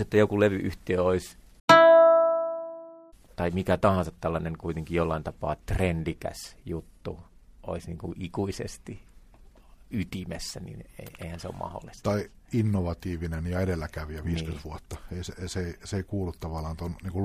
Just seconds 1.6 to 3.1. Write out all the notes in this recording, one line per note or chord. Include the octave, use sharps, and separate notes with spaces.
E4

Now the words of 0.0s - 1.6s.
että joku levyyhtiö olisi